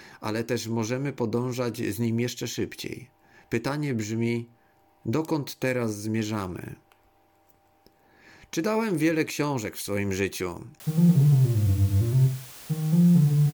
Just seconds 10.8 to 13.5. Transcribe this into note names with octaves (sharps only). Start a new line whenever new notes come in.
D#3
F3
D#3
C3
D3
C3
A#2
G#2
G2
G2
G2
A#2
C3
D#3
F3
D3
D3